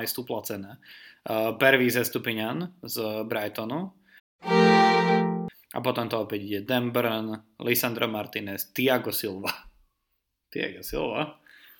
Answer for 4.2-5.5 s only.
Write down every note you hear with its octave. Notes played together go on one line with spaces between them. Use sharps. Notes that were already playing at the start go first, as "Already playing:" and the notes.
F3 A3 G4 A#4